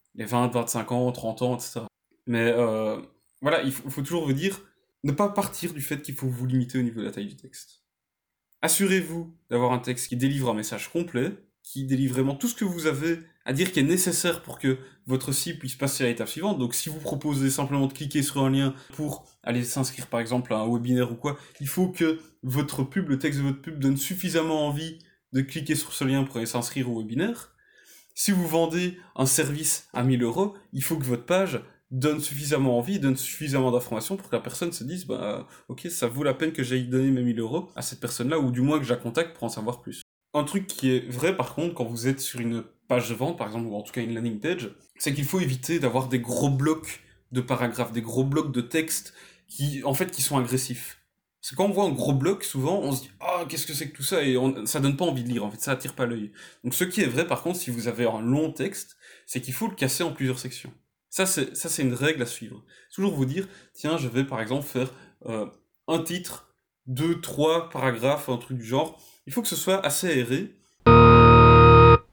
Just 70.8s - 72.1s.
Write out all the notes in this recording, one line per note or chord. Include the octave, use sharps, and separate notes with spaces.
D#2 A#2 A#4 D#6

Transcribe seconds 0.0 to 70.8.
les 20, 25 ans, 30 ans, etc. Mais voilà, il faut, toujours vous dire, ne pas partir du fait qu'il faut vous limiter au niveau de la taille du texte. assurez-vous d'avoir un texte qui délivre un message complet, qui délivre vraiment tout ce que vous avez à dire qui est nécessaire pour que votre site puisse passer à l'étape suivante. Donc si vous proposez simplement de cliquer sur un lien pour aller s'inscrire par exemple à un webinaire ou quoi, il faut que votre pub, le texte de votre pub donne suffisamment envie de cliquer sur ce lien pour aller s'inscrire au webinaire. Si vous vendez un service à 1000 euros, il faut que votre page donne suffisamment envie, donne suffisamment d'informations pour que la personne se dise, bah, ok, ça vaut la peine que j'aille donner mes 1000 euros à cette personne-là, ou du moins que je la contacte pour en savoir plus. Un truc qui est vrai par contre quand vous êtes sur une page de vente par exemple ou en tout cas une landing page, c'est qu'il faut éviter d'avoir des gros blocs de paragraphes, des gros blocs de texte qui en fait qui sont agressifs. Que quand on voit un gros bloc, souvent on se dit ah qu'est-ce que c'est que tout ça? Et on, ça donne pas envie de lire en fait, ça attire pas l'œil. Donc ce qui est vrai par contre si vous avez un long texte, c'est qu'il faut le casser en plusieurs sections. Ça c'est ça c'est une règle à suivre. Toujours vous dire tiens je vais par exemple faire euh, un titre, deux trois paragraphes, un truc du genre il faut que ce soit assez aéré